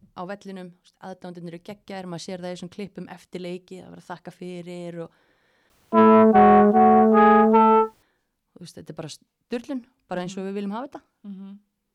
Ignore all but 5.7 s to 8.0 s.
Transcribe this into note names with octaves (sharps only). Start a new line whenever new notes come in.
A3 E4
G#3 F#4
A3 F#4
G#4
A4